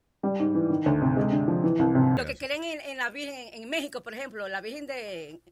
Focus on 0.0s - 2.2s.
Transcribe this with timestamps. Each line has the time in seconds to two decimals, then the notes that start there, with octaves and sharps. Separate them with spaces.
0.23 G3
0.39 G#2
0.55 E3
0.70 D#3
0.86 D2
1.01 C3
1.16 G#3
1.32 D3
1.48 F3
1.64 E3
1.79 C2
1.95 C3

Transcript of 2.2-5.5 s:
Lo que creen en, en la Virgen, en, en México, por ejemplo, la Virgen de...